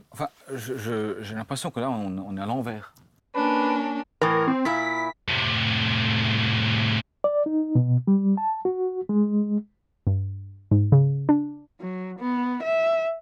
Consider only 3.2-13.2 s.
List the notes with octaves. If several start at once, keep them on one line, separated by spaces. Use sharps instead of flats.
A#3 C#4 D4 B4
A2 E3 A#4
C4
A#2 E4 B6
A2 C3
D5
D#4
B2
G3
A5
F#4
G#3
G2
G#2
C#3
D4
F#3
B3
E5